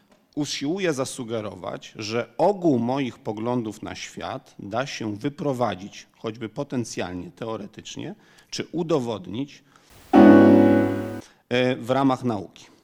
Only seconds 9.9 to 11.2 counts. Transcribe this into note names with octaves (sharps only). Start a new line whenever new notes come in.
G#2 B3 C#4 D4 E4 F#4